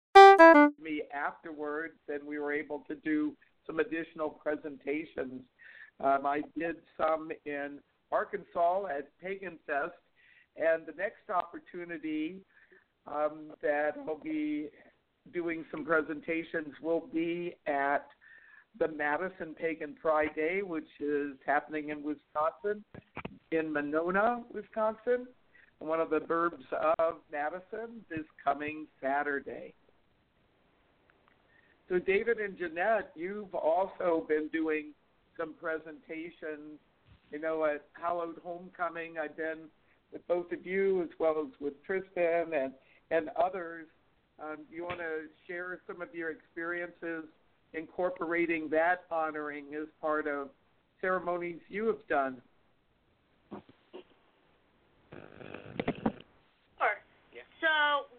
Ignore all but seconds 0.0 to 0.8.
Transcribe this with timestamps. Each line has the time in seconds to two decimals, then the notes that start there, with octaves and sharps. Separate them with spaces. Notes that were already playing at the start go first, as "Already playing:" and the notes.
0.15 G4
0.39 E4
0.54 D4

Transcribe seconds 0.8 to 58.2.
me afterwards, and we were able to do some additional presentations. Um, I did some in Arkansas at Pagan Fest, and the next opportunity um, that I'll be doing some presentations will be at the Madison Pagan Pride Day, which is happening in Wisconsin, in Monona, Wisconsin, one of the burbs of Madison, this coming Saturday. So, David and Jeanette, you've also been doing some presentations. You know, at Hallowed Homecoming, I've been with both of you as well as with Tristan and and others. Um, you want to share some of your experiences incorporating that honoring as part of ceremonies you have done? Sure. So